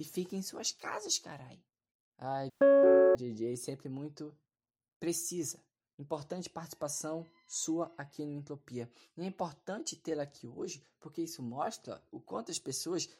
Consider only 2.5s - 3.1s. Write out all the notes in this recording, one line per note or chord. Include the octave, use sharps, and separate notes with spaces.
C#4 C#5
F#4 A4